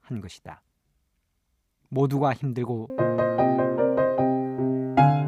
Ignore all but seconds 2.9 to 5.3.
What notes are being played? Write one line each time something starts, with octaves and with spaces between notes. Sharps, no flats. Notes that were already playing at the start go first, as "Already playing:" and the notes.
Already playing: C4
A#2 C5 D#5
C5 D#5
C3 D#5 G5
C5 D#5
C4 A#4 D5
C5 D#5
C3 D#5 G5
C3
D3 F5 G#5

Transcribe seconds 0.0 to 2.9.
한 것이다. 모두가 힘들고